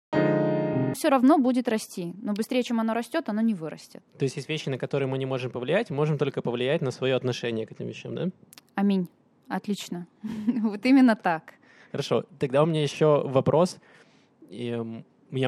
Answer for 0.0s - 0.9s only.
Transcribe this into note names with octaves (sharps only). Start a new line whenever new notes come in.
D3 F3 G#3 D#4
C3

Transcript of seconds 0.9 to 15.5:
все равно будет расти. Но быстрее, чем оно растет, оно не вырастет. То есть есть вещи, на которые мы не можем повлиять, можем только повлиять на свое отношение к этим вещам, да? Аминь. Отлично. вот именно так. Хорошо. Тогда у меня еще вопрос. Я